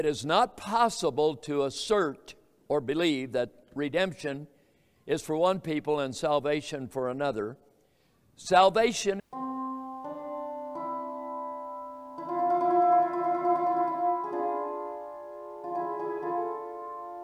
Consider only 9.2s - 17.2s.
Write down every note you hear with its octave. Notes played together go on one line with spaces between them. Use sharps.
C4
D4
E4
E4
F4
E4
F4
E4
F4
E4
F4
E4
F4
E4
F4
E4
F4
E4
F4
E4
G#4
D4 F4
F4
E4 G#4
E4 G#4
F4 A4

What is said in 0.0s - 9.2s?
is not possible to assert or believe that redemption is for one people and salvation for another. Salvation